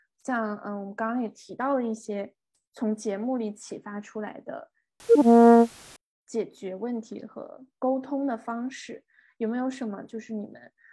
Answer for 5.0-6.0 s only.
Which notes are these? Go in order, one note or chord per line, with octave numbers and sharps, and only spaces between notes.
A#4
D4
A#3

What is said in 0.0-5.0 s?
像嗯，我们刚刚也提到了一些从节目里启发出来的